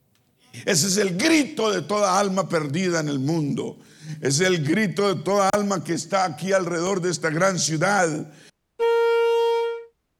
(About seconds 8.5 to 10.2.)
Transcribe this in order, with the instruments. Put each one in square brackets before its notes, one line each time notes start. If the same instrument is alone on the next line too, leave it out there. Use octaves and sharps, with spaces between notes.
[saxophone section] A#4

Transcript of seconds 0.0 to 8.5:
Ese es el grito de toda alma perdida en el mundo. Es el grito de toda alma que está aquí alrededor de esta gran ciudad.